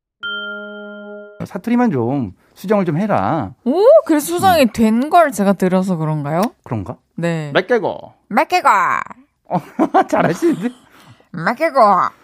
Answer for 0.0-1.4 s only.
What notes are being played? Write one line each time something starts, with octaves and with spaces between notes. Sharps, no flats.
G#3 F6 G7